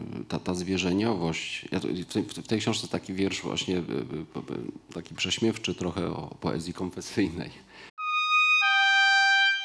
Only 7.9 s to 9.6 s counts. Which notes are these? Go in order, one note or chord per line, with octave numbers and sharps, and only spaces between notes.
D#6
G5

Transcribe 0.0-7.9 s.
ta, ta zwierzeniowość. Ja w, tej, w tej książce taki wiersz właśnie, taki prześmiewczy trochę o poezji konfesyjnej.